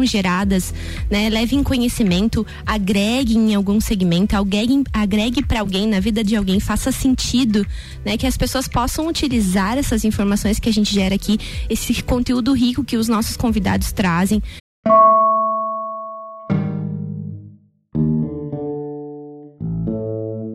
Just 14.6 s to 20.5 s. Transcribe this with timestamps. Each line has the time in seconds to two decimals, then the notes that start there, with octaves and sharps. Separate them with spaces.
14.86 A3 E5 C#6
16.50 G#2 D#3 G3
17.95 D#2
18.23 D3
18.52 D3
19.60 A1
19.87 A2